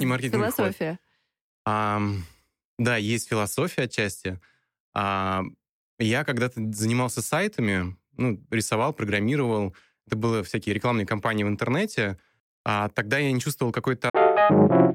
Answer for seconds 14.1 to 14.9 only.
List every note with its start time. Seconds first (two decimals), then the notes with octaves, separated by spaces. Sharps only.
14.14 F#4 G4 A4 D#5 F5
14.37 D#5 G#5 D#6
14.50 G#2 D#3 F#3 G#3
14.69 C3 F3 C#4 E4 F#4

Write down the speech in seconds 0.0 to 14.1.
есть не философия? Um, да, есть философия отчасти. А, я когда-то занимался сайтами, ну, рисовал, программировал. Это было всякие рекламные кампании в интернете. А тогда я не чувствовал какой-то